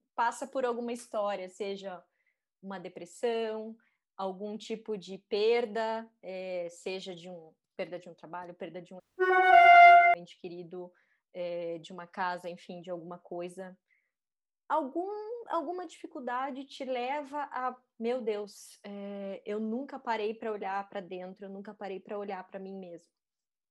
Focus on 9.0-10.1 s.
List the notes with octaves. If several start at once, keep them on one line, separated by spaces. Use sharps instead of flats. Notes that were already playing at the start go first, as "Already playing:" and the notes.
F#4
F#5
F#5
F5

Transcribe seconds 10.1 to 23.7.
ente querido, é, de uma casa, enfim, de alguma coisa. Algum, alguma dificuldade te leva a, meu Deus, é, eu nunca parei para olhar para dentro, eu nunca parei para olhar para mim mesmo.